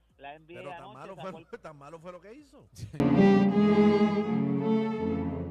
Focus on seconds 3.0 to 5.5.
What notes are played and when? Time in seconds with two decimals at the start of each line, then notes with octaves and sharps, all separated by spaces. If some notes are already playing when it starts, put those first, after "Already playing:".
Already playing: E2 C#3 F3 A#3 D4
3.15 G3 G4
3.52 G2 E3 G#3 A3 G#4
4.25 C#3 F#3 A3
4.61 A3 A4
4.98 F2 C#3 E3 A3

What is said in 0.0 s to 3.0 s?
la NBA Pero tan anoche malo, sacó fue, el- tan malo fue lo que hizo.